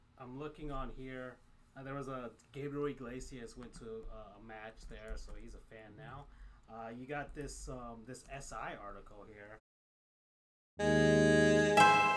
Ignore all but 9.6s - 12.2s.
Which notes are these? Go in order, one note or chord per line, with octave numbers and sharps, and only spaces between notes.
D#2 G#3
C5 E5 G#5